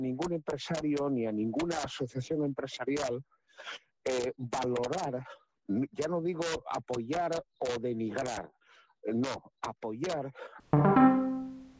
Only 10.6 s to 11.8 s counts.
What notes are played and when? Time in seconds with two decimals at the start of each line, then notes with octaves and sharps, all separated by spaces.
10.73 D3
10.85 G3
10.96 C4